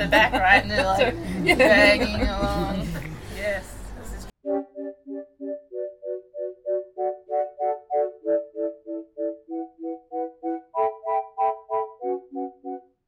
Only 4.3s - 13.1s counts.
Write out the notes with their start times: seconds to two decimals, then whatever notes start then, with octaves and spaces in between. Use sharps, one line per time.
4.44 C#4 G4 D5
4.76 C#4 G4 D5
5.07 C#4 G4 D5
5.38 C#4 G4 D5
5.70 F#4 B4 D5
6.02 F#4 B4 D5
6.33 F#4 B4 D5
6.65 F#4 B4 D5
6.96 F#4 A4 D5 F#5
7.27 F#4 A4 D5 F#5
7.59 F#4 A4 D5 F#5
7.90 F#4 A4 D5 F#5
8.22 E4 A4 D5
8.53 E4 A4 D5
8.86 E4 A4 D5
9.17 E4 A4 D5
9.48 E4 B4 F#5
9.79 E4 B4 F#5
10.11 E4 B4 F#5
10.43 E4 B4 F#5
10.74 A4 E5 G5 B5
11.06 A4 E5 G5 B5
11.37 A4 E5 G5 B5
11.69 A4 E5 G5 B5
12.01 C#4 F#4 B4 F#5
12.32 C#4 F#4 B4 F#5
12.63 C#4 F#4 B4 F#5